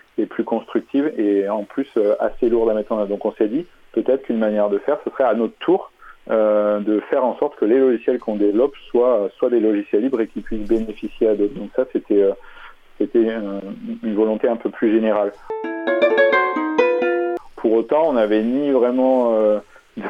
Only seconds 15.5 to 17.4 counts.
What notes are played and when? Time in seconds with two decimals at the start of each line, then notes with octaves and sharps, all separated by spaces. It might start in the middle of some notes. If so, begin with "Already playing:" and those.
Already playing: A4
15.64 E4
15.87 F4 C#5
16.02 D5
16.10 A4
16.17 C#5
16.32 F#4 C5
16.56 D#4
16.78 F4 B4
17.02 F4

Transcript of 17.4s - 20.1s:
Pour autant, on n'avait ni vraiment